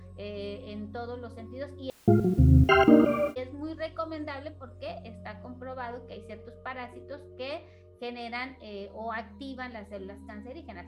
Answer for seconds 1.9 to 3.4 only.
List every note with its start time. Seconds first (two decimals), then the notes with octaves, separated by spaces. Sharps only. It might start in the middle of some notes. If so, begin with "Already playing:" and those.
2.08 A2 G#3 F4
2.24 F#3
2.38 D#2 C3
2.69 G4 E5 G5 C6 F6
2.88 A#3 D4 D#4
3.06 D5